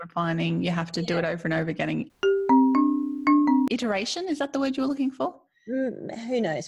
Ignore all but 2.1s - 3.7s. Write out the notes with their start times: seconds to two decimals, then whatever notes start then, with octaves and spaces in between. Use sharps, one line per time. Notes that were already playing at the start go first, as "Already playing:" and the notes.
2.23 G4
2.49 C4
2.75 D4
3.27 D4
3.47 C4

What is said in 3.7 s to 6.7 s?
Iteration is that the word you were looking for? Mm, who knows?